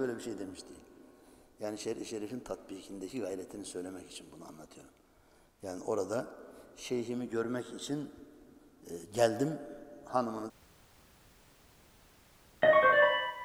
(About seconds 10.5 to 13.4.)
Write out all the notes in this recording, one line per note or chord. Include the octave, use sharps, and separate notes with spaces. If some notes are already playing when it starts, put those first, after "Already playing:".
D#5
C#6
C5
D5
B5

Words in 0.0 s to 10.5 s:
böyle bir şey demiş değil. Yani şer şerifin tatbikindeki gayretini söylemek için bunu anlatıyorum. Yani orada şeyhimi görmek için e, geldim. Hanımını